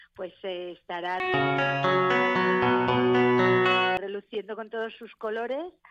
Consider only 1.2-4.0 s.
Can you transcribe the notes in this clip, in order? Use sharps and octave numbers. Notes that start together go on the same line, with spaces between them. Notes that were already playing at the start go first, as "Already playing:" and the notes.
Already playing: F#4
C#3
C#4
F#3
B3
F#3
B2
B2
B3
F#3
F#4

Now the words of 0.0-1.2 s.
pues estará